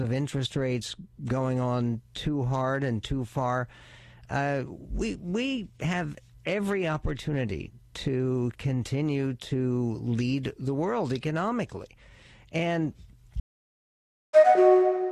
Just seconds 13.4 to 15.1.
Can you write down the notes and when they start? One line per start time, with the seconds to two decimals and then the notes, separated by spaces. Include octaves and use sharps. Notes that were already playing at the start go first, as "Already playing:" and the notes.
14.34 D#5
14.45 F#5
14.56 F#4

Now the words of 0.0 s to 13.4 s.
of interest rates going on too hard and too far. Uh, we we have every opportunity to continue to lead the world economically, and